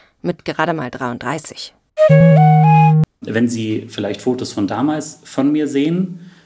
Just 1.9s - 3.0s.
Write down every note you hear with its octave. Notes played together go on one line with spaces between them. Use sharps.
D#5
D#3 C#5
E3
D#3
F#5
G#5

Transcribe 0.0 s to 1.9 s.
mit gerade mal 33.